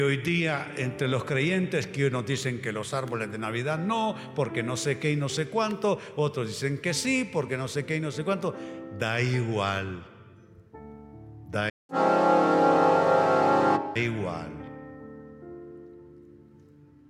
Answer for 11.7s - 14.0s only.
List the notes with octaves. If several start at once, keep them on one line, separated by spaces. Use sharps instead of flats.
G#2 C3 D#3 F3 C4 C#4